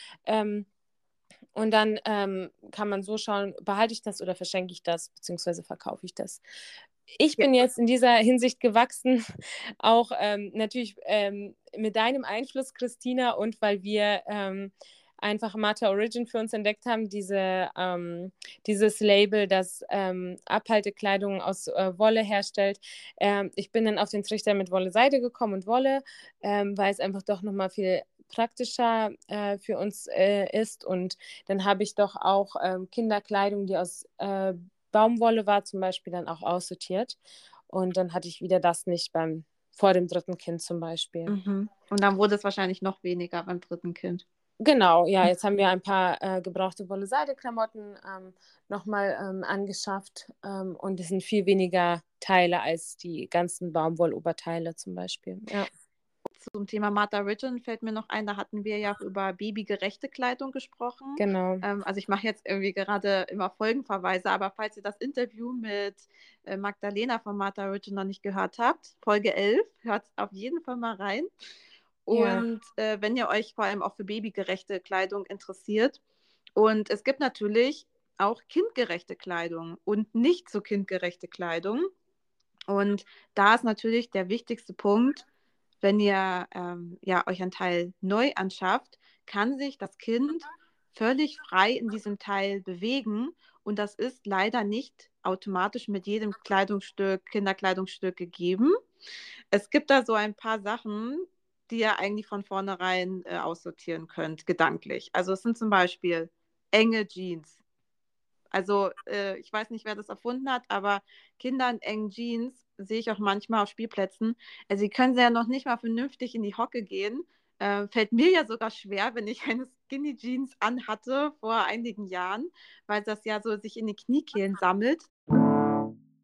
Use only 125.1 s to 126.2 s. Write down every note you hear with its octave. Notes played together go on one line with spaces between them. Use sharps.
A2 D3 D#3 A3 C4